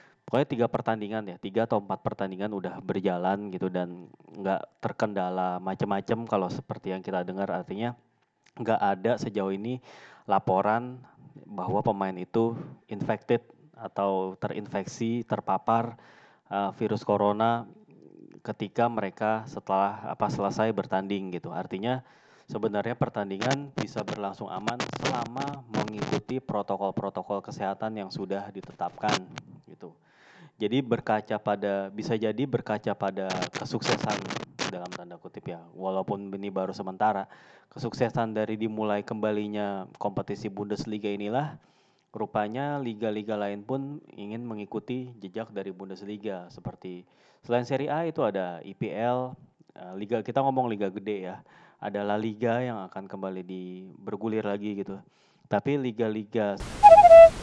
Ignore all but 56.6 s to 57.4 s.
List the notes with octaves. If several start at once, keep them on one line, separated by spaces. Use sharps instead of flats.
G#5
E5
G#5
F5
E5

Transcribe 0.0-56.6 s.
pokoknya tiga pertandingan ya tiga atau empat pertandingan udah berjalan gitu dan nggak terkendala macam-macam kalau seperti yang kita dengar artinya nggak ada sejauh ini laporan bahwa pemain itu infected atau terinfeksi terpapar uh, virus corona ketika mereka setelah apa selesai bertanding gitu artinya sebenarnya pertandingan bisa berlangsung aman selama mengikuti protokol-protokol kesehatan yang sudah ditetapkan gitu. Jadi berkaca pada bisa jadi berkaca pada kesuksesan dalam tanda kutip ya, walaupun ini baru sementara, kesuksesan dari dimulai kembalinya kompetisi Bundesliga inilah rupanya liga-liga lain pun ingin mengikuti jejak dari Bundesliga seperti selain Serie A itu ada IPL, eh, liga kita ngomong liga gede ya, ada La Liga yang akan kembali di bergulir lagi gitu. Tapi liga-liga